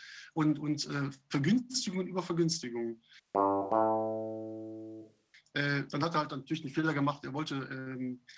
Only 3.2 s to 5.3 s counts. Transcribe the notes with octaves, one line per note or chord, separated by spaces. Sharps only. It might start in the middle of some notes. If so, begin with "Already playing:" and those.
G2
A2